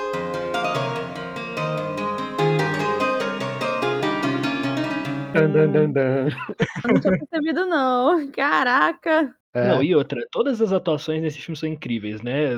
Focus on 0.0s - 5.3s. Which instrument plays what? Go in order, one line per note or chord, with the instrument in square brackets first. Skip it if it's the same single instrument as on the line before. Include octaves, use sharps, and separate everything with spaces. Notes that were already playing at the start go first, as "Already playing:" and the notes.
Already playing: [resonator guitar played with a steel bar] G#4 C5
F2
F3
A#3 F5
D#5
C3 A#4 C#5
F2
F3
A#3
D#3 C5 D#5
G2
G#3
C4
D#3 F4 G#4
G2 G4 A#4
C#5
G#3 G#4 C5
C4 C5 D#5
G3 A#4 C#5
C3 A#4 C#5
A#3 C5 D#5
C3 F4 G#4
G3 D#4 G4
C3 C#4 F4
A#3 C#4 F4
C3 C#4
D#4
G3
C#4
C#3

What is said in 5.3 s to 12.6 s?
dan, dan, dan, dan. Eu não tinha percebido, não. Caraca! É, Não, e outra, todas as atuações nesse filme são incríveis, né?